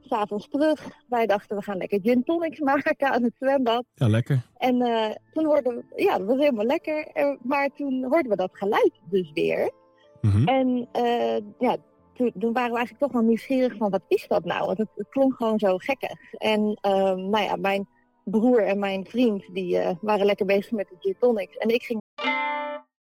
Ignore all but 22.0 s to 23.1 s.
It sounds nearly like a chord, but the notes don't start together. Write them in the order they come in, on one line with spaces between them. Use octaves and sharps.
D5 A#4 C4 D4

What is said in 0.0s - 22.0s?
s'avonds terug. Wij dachten, we gaan lekker gin tonics maken aan het zwembad. Ja, lekker. En eh, toen hoorden we, ja, dat was helemaal lekker. Eh, maar toen hoorden we dat geluid dus weer. Mhm. En eh, ja, toen, toen waren we eigenlijk toch wel nieuwsgierig van wat is dat nou? Want het, het klonk gewoon zo gekkig. En ehm, nou ja, mijn broer en mijn vriend die waren lekker bezig met de gin tonics. En ik ging